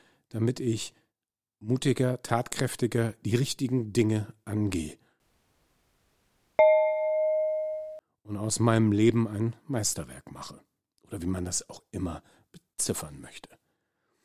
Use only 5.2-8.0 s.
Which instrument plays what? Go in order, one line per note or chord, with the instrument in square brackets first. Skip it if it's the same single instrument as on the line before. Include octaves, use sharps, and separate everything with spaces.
[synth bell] D#5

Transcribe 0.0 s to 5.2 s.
damit ich mutiger, tatkräftiger die richtigen Dinge angehe